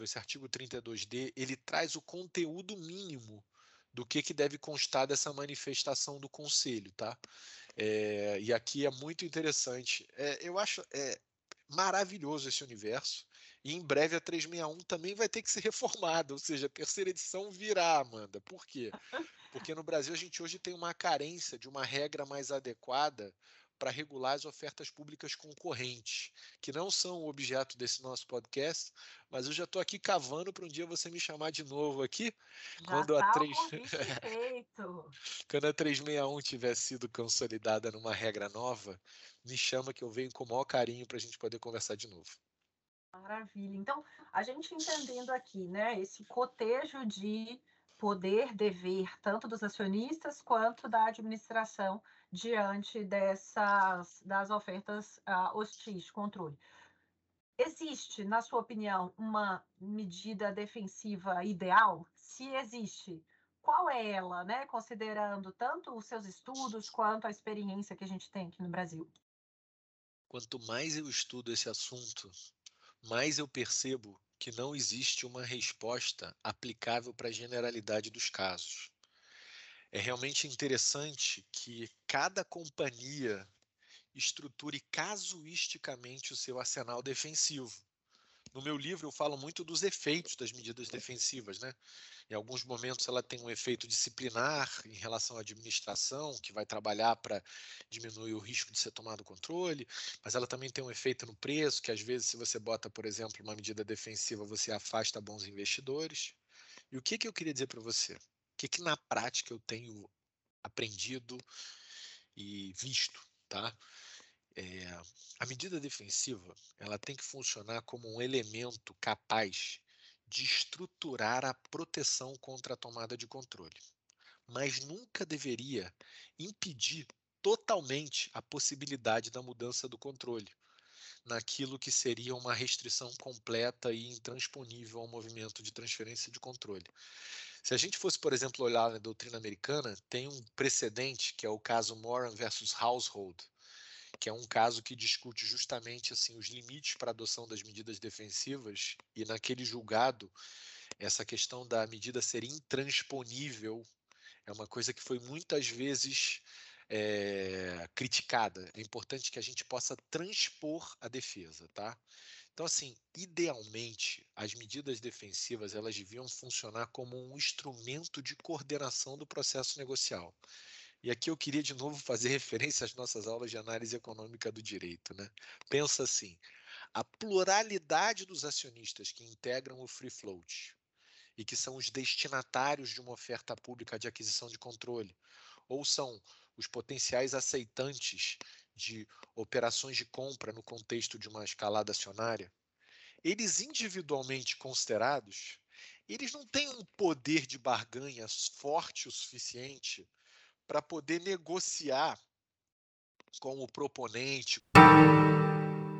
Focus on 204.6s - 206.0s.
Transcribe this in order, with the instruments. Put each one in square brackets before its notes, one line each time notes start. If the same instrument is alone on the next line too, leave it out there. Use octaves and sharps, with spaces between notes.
[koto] D#3 G3 F#4 G4 A4